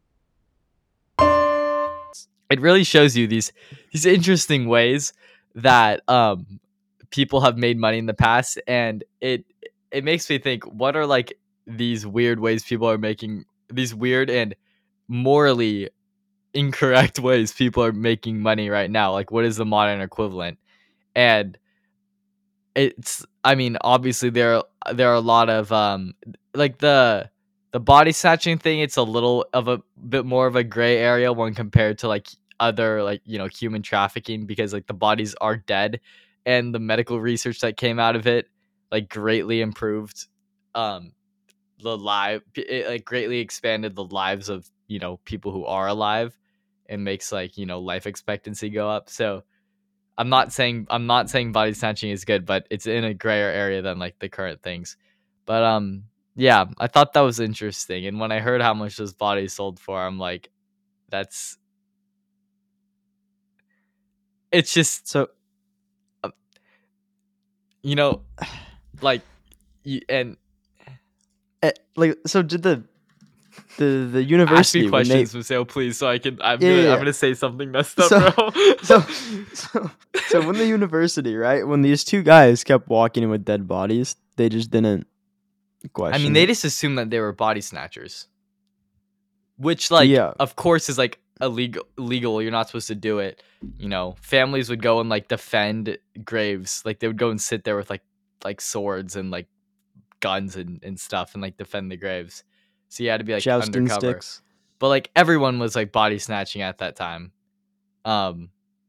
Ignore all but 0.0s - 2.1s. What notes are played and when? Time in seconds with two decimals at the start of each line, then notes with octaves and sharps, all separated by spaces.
1.19 D4 C6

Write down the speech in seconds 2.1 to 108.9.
it really shows you these these interesting ways that um people have made money in the past and it it makes me think what are like these weird ways people are making these weird and morally incorrect ways people are making money right now? Like what is the modern equivalent? And it's i mean obviously there there are a lot of um like the the body snatching thing it's a little of a bit more of a gray area when compared to like other like you know human trafficking because like the bodies are dead and the medical research that came out of it like greatly improved um the live it like greatly expanded the lives of you know people who are alive and makes like you know life expectancy go up. So i'm not saying i'm not saying body snatching is good but it's in a grayer area than like the current things. But um yeah i thought that was interesting and when i heard how much this body sold for i'm like that's it's just So you know like you, and eh, like so did the the the ask university me when they questions please so i can i'm Yeah, gonna yeah, i'm gonna say something messed up So- bro. so so so when the university right when these two guys kept walking in with dead bodies they just didn't question I mean, they just assumed that they were body snatchers, which, like, Yeah. of course, is like illegal. Illegal. You're not supposed to do it. You know, families would go and like defend graves. Like they would go and sit there with like like swords and like guns and, and stuff and like defend the graves. So you had to be like jousting undercover. sticks But like everyone was like body snatching at that time. Um,